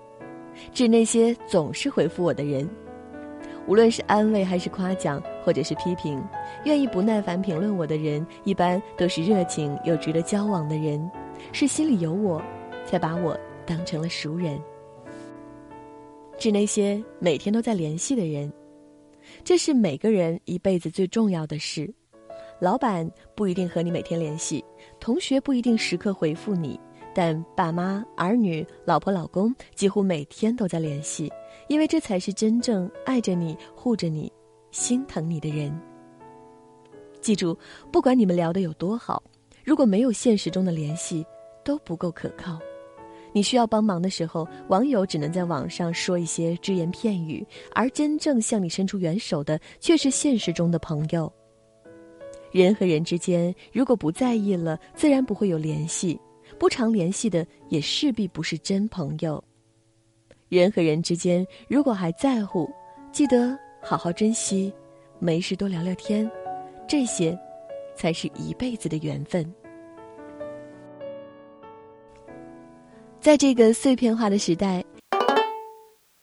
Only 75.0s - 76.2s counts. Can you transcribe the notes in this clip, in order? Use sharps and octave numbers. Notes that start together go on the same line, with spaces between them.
G4
B4
C#4
A4